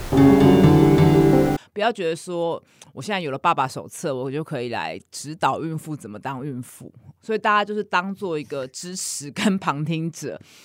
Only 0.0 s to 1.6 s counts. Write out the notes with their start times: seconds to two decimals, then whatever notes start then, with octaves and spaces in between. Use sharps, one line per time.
0.12 A1
0.17 C#3
0.29 G2
0.40 D3
0.46 F#3
0.63 D3 E3
0.81 G3
0.97 D3 E3
1.14 G3
1.33 C4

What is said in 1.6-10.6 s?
不要觉得说我现在有了爸爸手册，我就可以来指导孕妇怎么当孕妇。所以大家就是当做一个支持跟旁听者，